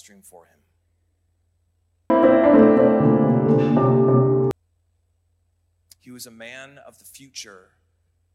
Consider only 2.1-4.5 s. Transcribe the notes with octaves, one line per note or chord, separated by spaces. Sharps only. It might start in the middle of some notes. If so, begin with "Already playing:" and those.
Already playing: A#3 C4 E4
C4 E4
D4
A3 C4
A3 C4
A#2 D3
C3
A#2 D3
A#2
C3
C3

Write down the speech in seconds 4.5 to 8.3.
He was a man of the future